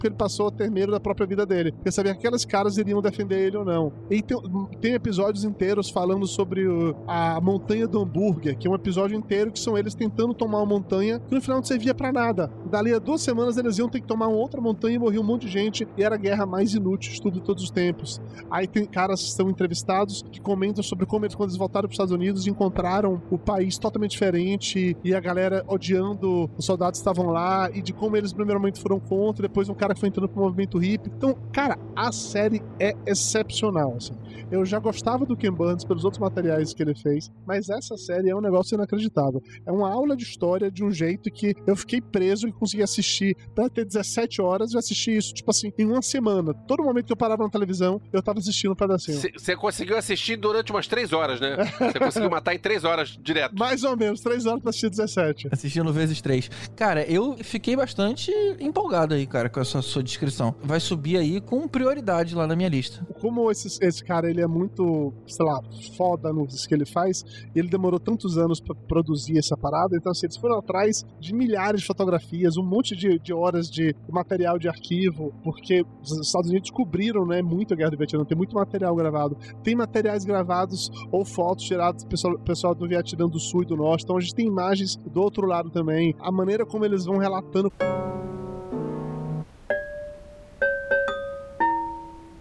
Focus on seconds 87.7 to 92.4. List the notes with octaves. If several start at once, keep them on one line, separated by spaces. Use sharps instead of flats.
G#2 C#3 F#3 G3 C#5
D#3 A3 B3 A4
D5
C#5
C#5
D#6
E4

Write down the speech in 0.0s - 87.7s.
porque ele passou a ter medo da própria vida dele. Porque sabia que aquelas caras iriam defender ele ou não. E tem, tem episódios inteiros falando sobre o- a montanha do hambúrguer, que é um episódio inteiro que são eles tentando tomar uma montanha que no final não servia pra nada. Dali a duas semanas eles iam ter que tomar uma outra montanha e morria um monte de gente, e era a guerra mais inútil de tudo todos os tempos. Aí tem caras que são entrevistados que comentam sobre como eles, quando eles voltaram para os Estados Unidos, encontraram o país totalmente diferente e a galera odiando os soldados que estavam lá e de como eles primeiramente foram contra, depois um cara que foi entrando pro movimento hippie. Então, cara, a série é excepcional, assim. Eu já gostava do Ken Burns pelos outros materiais que ele fez, mas essa série é um negócio inacreditável. É uma aula de história de um jeito que eu fiquei preso e consegui assistir pra ter 17 horas, eu assisti isso, tipo assim, em uma semana. Todo momento que eu parava na televisão, eu tava assistindo um pedacinho. Você conseguiu assistir durante umas três horas, né? Você conseguiu matar em três horas direto. Mais ou menos, 3 horas pra assistir 17. Assistindo vezes três. Cara, eu fiquei bastante empolgado aí, cara, com essa sua descrição. Vai subir aí com prioridade lá na minha lista. Como esse, esse cara ele é muito, sei lá, foda no que ele faz, e ele demorou tantos anos pra produzir essa parada, então assim, eles foram atrás de milhares de fotografias, um monte de, de horas de material de arquivo, porque os Estados Unidos cobriram, né, muito a Guerra do Vietnã, tem muito material gravado. Tem materiais gravados ou fotos tiradas do pessoal, pessoal do Vietnã do Sul e do Norte, então a gente tem imagens do outro lado também, a maneira como eles vão relatando